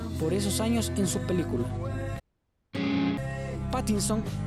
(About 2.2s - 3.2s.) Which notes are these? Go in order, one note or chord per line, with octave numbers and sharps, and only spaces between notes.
F2 G#3 C#4